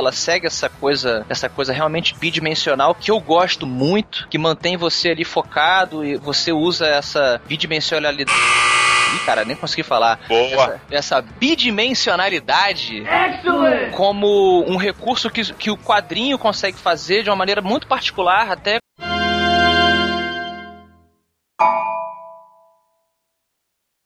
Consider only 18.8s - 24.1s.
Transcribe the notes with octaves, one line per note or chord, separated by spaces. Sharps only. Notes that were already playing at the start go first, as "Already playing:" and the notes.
E2 G#3 F4 F5 C6 G6
E5 G#5 A5 B5 D6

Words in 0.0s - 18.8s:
ela segue essa coisa, essa coisa realmente que eu gosto muito, que mantém você ali focado e você usa essa bidimensionalidade. Ih, cara, nem consegui falar. Boa. Essa, essa bidimensionalidade como um recurso que, que o quadrinho consegue fazer de uma maneira muito particular, até